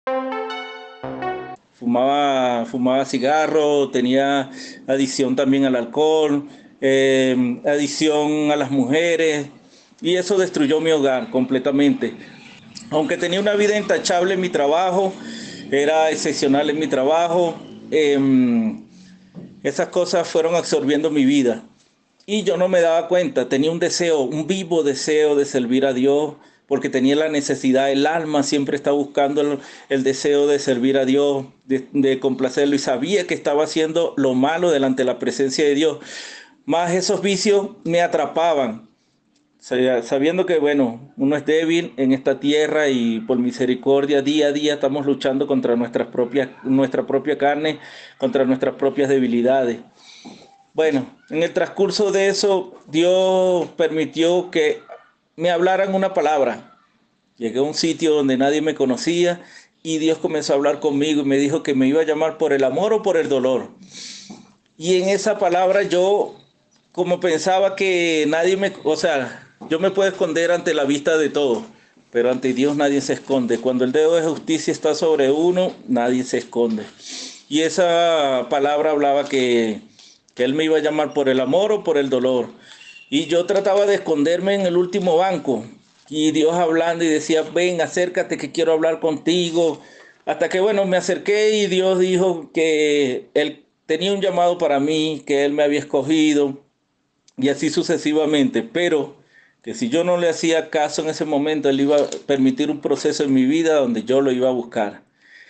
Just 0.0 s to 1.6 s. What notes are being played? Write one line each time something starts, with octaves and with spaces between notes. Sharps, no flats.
C4
A4
F#5
C2
F#4